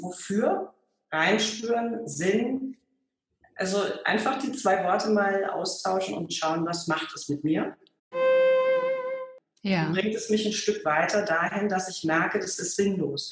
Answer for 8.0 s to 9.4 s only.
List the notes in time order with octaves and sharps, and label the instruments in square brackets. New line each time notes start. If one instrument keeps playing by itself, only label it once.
[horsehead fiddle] C5